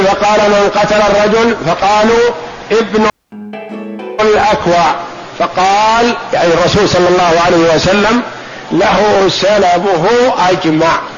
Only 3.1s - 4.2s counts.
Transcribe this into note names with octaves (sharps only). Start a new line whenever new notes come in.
G#2
G#4 A4 E5 G5
G#3 A#3 E4 A4 C#5
F#4 A4 B4 C5 G5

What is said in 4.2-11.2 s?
الأكوع. فقال يعني الرسول صلى الله عليه وسلم له سلبه أجمع.